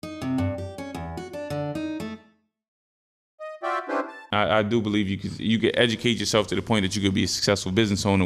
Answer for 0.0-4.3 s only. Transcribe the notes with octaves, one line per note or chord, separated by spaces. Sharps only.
D#4
C3
G2
G4
C#4
E2
F#4
D4
D3
D#4
A3
D#5
F4 F#4 D5 E5 G5
C#4 D4 E4 G4 B4 C5
A5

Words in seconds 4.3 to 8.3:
I, I do believe you could. You could educate yourself to the point that you could be a successful business owner